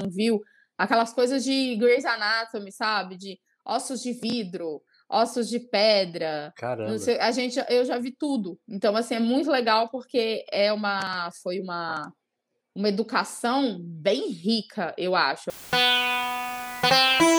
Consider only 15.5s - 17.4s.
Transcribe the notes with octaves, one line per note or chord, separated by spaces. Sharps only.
B3
B3
C4
E4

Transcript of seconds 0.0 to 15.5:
e não viu. Aquelas coisas de Grey's Anatomy, sabe? De ossos de vidro ossos de pedra. Caramba. Sei, a gente, eu já vi tudo. Então, assim, é muito legal porque é uma, foi uma, uma educação bem rica, eu acho.